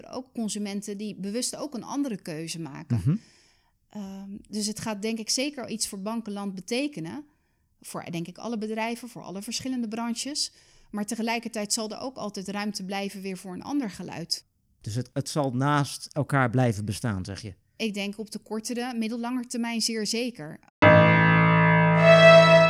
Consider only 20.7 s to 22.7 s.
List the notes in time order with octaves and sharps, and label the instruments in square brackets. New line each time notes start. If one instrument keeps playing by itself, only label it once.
[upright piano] A1
[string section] E5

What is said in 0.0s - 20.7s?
er ook consumenten die bewust ook een andere keuze maken. Mhm. Ehm, dus het gaat denk ik zeker iets voor bankenland betekenen. Voor denk ik alle bedrijven, voor alle verschillende branches. Maar tegelijkertijd zal er ook altijd ruimte blijven weer voor een ander geluid. Dus het, het zal naast elkaar blijven bestaan, zeg je? Ik denk op de kortere, middellange termijn zeer zeker.